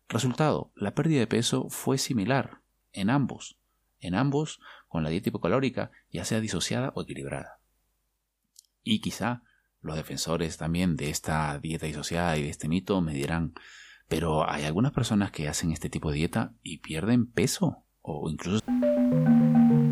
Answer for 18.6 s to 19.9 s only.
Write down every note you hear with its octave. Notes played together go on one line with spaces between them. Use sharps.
B3
D5
B3
D#3
A#3
D#3
A#3
D3